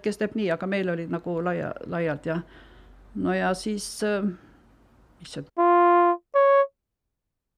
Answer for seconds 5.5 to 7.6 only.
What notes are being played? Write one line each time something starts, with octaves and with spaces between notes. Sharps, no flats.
F4
C#5